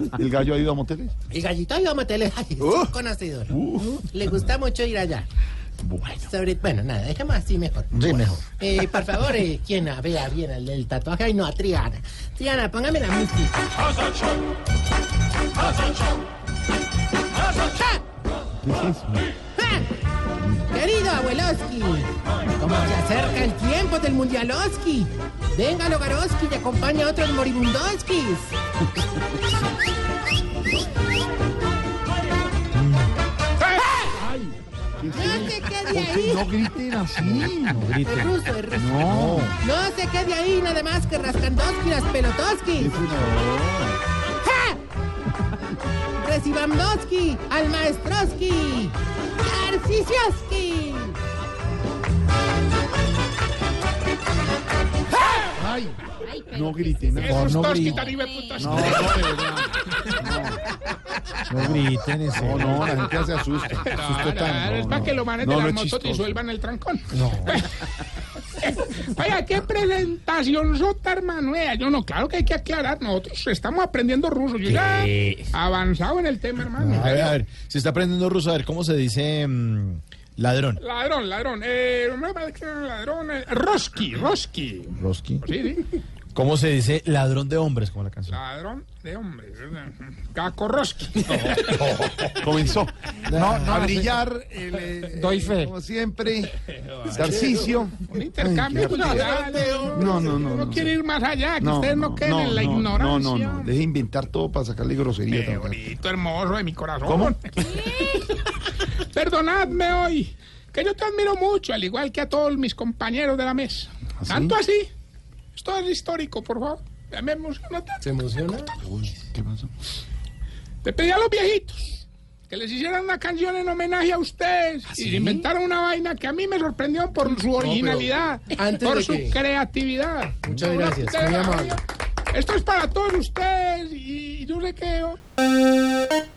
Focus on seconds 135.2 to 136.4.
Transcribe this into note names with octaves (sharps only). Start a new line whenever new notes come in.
C4
D#4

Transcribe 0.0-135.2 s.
¿El gallo ha ido a moteles? El gallito ha ido a moteles. Ay, Uh. conocedor. Le gusta mucho ir allá. Bueno. Sobre, bueno, nada, dejemos así mejor. Sí, mejor. Eh, por favor, eh, quien vea bien el, el tatuaje. Ay, no, a Triana. Triana, póngame la música. ¿Qué es eso? Querido abueloski, como se acerca el tiempo del mundialoski, venga Logaroski y acompaña a otros moribundoskis. ¿Qué es No se quede ¿Por qué ahí. no griten así? No Es ruso, es ruso. No. No se quede ahí nada más que rascandoski las pelotoskis. ¡Ja! Recibamdoski al maestroski. Narcisioski. Ay, no griten. No, Esos no toski griten. No, no, verdad. No griten ese. No, no, la gente se asusta. Claro, Asusta es no, para no. que los manes No, de no las motos disuelvan el trancón. No. Oiga, qué presentación sota, hermano. Yo no, claro que hay que aclarar. Nosotros estamos aprendiendo ruso. Yo ya avanzado en el tema, hermano. A ver, a ver, se está aprendiendo ruso, a ver, ¿cómo se dice mm, ladrón? Ladrón, ladrón. Eh, ladrón. eh, Roski, Roski. Roski. Sí, sí. ¿Cómo se dice ladrón de hombres, como la canción? Ladrón de hombres. Caco Roski. Comenzó no, no, a brillar. el, Doy fe. Como siempre. Tarcicio. Un intercambio cultural. No, no, no. No. quiere ir más allá, que ustedes no, queden en la no, ignorancia. No, no, no. Deje de inventar todo para sacarle grosería. Qué bonito, hermoso de mi corazón. ¿Cómo? Perdonadme hoy, que yo te admiro mucho, al igual que a todos mis compañeros de la mesa. ¿Ah? Tanto así. Esto es histórico, por favor. Me emociona tanto. ¿Se emociona? Uy, ¿qué pasó? Le pedí a los viejitos que les hicieran una canción en homenaje a ustedes ¿Ah, y inventaron una vaina que a mí me sorprendió por su originalidad, antes por su que- creatividad. Muchas Una gracias, muy amable. Esto es para todos ustedes y, y yo sé que